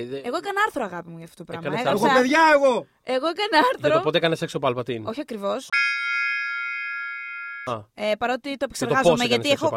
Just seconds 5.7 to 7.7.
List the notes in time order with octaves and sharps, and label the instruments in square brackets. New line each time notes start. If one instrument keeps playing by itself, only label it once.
[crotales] F6 G#6 C7 C#7 D#7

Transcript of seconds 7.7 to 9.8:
Α. Ε, παρότι το πώς επεξεργάζομαι. έκανε γιατί σεξ ο έχω.